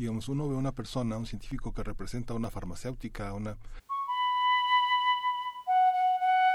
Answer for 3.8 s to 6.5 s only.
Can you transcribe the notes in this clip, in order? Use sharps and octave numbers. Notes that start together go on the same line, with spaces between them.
C#6
B5
F#5
F#5
F#5